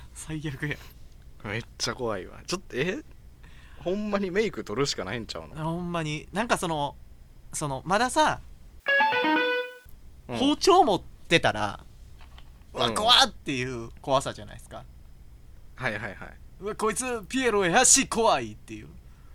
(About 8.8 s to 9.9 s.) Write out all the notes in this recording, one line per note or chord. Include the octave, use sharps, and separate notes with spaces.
C#5
A5
B4
D#4
B4